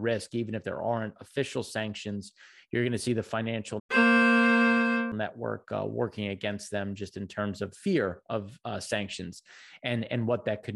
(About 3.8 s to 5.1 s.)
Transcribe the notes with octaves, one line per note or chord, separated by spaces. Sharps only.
A#3 C5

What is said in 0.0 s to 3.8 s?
risk. Even if there aren't official sanctions, you're going to see the financial